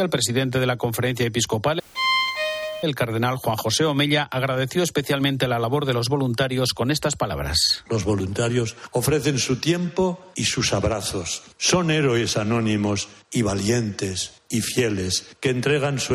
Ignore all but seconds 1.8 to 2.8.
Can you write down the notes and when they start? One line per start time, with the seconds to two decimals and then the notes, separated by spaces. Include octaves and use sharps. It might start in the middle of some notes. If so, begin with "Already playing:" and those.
1.96 C6
2.37 D#5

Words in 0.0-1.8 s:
el presidente de la conferencia episcopal,